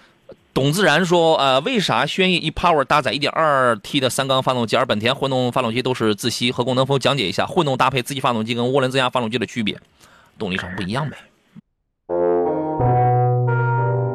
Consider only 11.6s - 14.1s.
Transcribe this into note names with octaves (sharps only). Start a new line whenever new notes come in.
F2
D#3
B2 B3
A#4
G2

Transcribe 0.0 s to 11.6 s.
董自然说：“呃，为啥轩逸 ePower 搭载 1.2T 的三缸发动机，而本田混动发动机都是自吸？何工能否讲解一下混动搭配自吸发动机跟涡轮增压发动机的区别？动力上不一样呗？”